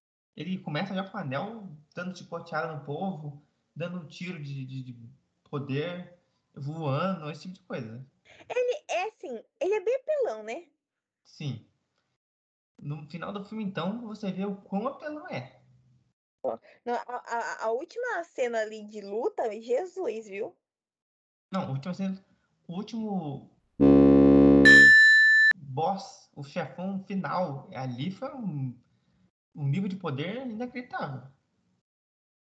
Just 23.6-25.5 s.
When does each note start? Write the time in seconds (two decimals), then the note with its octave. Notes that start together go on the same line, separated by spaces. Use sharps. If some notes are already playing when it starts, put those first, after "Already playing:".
23.81 C#2
24.65 A6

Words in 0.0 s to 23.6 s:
Ele começa já com o anel, dando chicoteada no povo, dando um tiro de, de- de poder, voando, esse tipo de coisa. É assim, ele é bem apelão, né? Sim. No final do filme, então, você vê o quão apelão é. Não, A, a, a última cena ali de luta, Jesus, viu? Não, o último, cena- o último